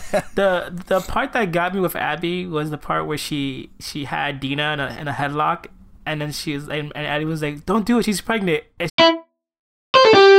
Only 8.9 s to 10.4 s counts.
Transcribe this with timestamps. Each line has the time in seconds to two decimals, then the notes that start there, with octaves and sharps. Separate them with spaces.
9.00 E4
9.95 C5
10.05 A4
10.14 G4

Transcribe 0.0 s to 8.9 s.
the the part that got me with Abby was the part where she she had Dina in a, in a headlock and then she's was and, and Abby was like don't do it she's pregnant and